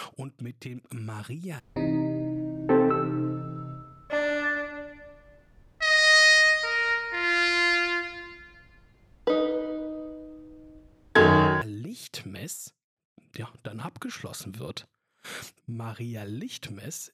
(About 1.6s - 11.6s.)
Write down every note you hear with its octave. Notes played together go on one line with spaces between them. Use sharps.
C3 E3 D#4
C4 G4 A4
E6
D4
D#5
A#4
F4
D#4 B4
F#2 D#3 A4 G#6